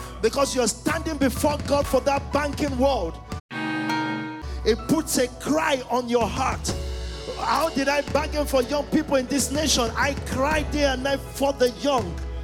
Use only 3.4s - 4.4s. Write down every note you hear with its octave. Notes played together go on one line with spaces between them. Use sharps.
D2 B2 D#4 G5 G#5
A#4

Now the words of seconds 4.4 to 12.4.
It puts a cry on your heart. How did I bargain for young people in this nation? I cried day and night for the young.